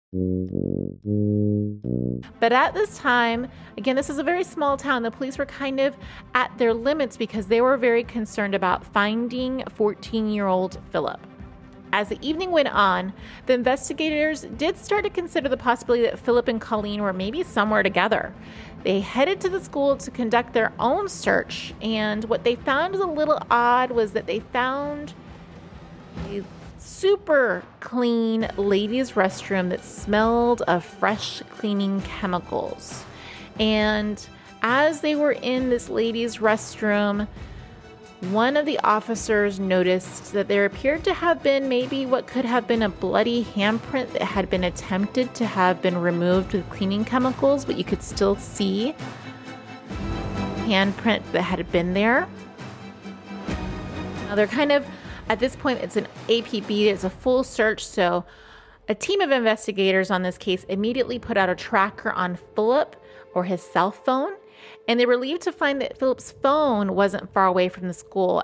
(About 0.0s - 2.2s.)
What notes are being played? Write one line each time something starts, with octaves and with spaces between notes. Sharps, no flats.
F#2
F#1
G#2
B1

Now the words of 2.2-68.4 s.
But at this time, again, this is a very small town. The police were kind of at their limits because they were very concerned about finding 14 year old Philip. As the evening went on, the investigators did start to consider the possibility that Philip and Colleen were maybe somewhere together. They headed to the school to conduct their own search, and what they found was a little odd was that they found a super clean ladies' restroom that smelled of fresh cleaning chemicals. And as they were in this ladies' restroom, one of the officers noticed that there appeared to have been maybe what could have been a bloody handprint that had been attempted to have been removed with cleaning chemicals, but you could still see handprint that had been there. Now they're kind of at this point it's an APB, it's a full search, so a team of investigators on this case immediately put out a tracker on Philip or his cell phone and they were relieved to find that Philip's phone wasn't far away from the school